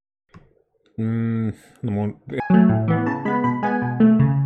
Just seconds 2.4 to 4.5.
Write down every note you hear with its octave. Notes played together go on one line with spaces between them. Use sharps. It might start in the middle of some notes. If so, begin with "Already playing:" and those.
Already playing: G#5
F#3 A3
A2
E3 B3
C#3 A5
G#3 B3 B5
B2 B5
G#3 B3 G#5
B2
A3
C#3